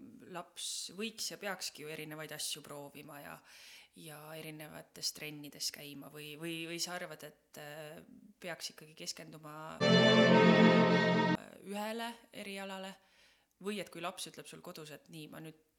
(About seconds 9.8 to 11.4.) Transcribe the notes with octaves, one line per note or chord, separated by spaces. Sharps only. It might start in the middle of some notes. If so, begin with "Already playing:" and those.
Already playing: C3 F3 A3 D5
D#4
D#4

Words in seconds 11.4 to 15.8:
ühele erialale või et kui laps ütleb sul kodus, et nii, ma nüüd